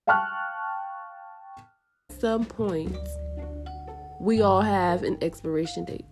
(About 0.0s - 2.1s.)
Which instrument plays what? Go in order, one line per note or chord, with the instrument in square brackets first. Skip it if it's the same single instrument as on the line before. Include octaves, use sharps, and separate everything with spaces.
[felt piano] F5 G5 A5 C#6 F6 F#6